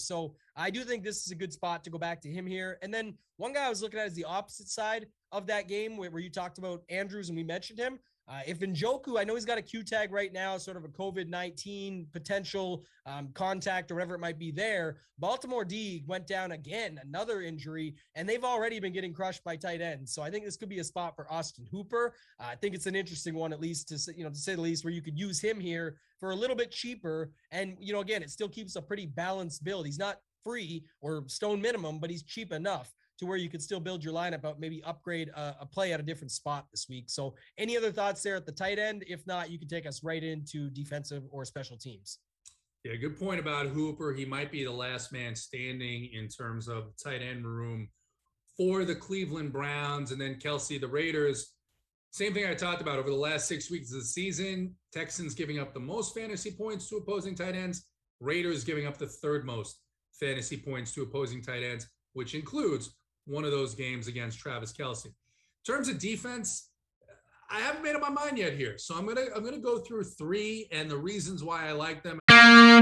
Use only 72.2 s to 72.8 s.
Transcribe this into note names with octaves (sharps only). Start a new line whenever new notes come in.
A#3